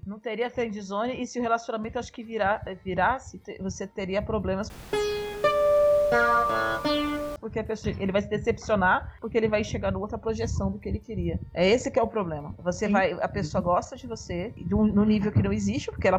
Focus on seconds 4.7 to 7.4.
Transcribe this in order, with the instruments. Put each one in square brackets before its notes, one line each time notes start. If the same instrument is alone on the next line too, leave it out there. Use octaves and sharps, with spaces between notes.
[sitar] G#4
D5
A#3
A2
D4